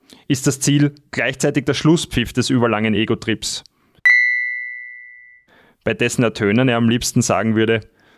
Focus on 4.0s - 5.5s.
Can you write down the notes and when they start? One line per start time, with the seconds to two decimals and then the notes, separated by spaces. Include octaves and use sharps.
4.05 B6 C7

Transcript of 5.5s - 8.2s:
bei dessen Ertönen er am liebsten sagen würde,